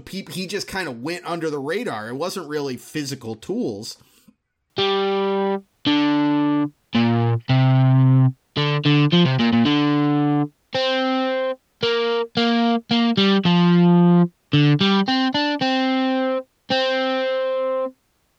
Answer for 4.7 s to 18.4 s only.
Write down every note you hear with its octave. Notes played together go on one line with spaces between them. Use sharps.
G3
D3
A#2
C3
D3
D3
F3
C3
A#2
A#2
D3
C4
A#3
A#3
A#3
G3
F3
D3
G3
C4
D4
C4
C4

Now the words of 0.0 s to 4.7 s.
pe- he just kind of went under the radar. It wasn't really physical tools.